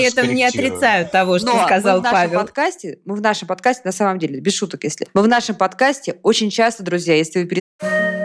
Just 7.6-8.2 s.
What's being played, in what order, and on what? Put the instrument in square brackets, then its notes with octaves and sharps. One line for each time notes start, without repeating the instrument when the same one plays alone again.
[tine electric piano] F#3 [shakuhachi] D#5
[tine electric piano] A3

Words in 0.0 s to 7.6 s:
этом не отрицаю того, что Но сказал мы в Павел. Подкасте, мы в нашем подкасте, на самом деле, без шуток, если... Мы в нашем подкасте очень часто, друзья, если вы